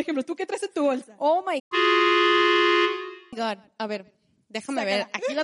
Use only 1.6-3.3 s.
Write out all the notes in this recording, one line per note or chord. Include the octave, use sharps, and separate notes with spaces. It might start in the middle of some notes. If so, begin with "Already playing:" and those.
F4 F#4 G#4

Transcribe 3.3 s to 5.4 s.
God. A ver, déjame Sácala. ver. Aquí la